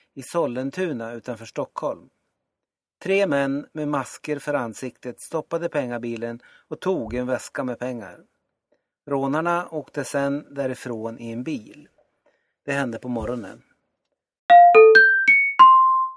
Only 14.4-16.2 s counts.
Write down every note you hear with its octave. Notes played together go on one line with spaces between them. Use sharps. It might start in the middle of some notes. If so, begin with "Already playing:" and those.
F5
A4
G6
C#7
C6